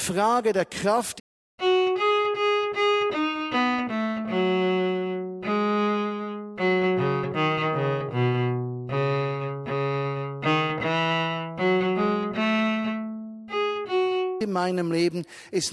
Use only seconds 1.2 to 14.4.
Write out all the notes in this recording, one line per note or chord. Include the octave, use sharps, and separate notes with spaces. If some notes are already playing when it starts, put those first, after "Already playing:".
F#4
G#4
G#4
G#4
D#4
B3
A3
F#3
G#3
F#3
C#3
D#3
C#3
B2
C#3
C#3
D#3
E3
F#3
G#3
A3
G#4
F#4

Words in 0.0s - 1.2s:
Frage der Kraft